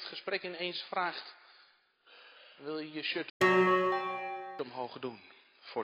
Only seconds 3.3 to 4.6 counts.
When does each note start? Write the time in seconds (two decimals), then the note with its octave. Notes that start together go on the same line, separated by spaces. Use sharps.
3.41 F#3 F#4
3.67 C#5
3.92 G5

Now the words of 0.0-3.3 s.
het gesprek ineens vraagt, wil je je shirt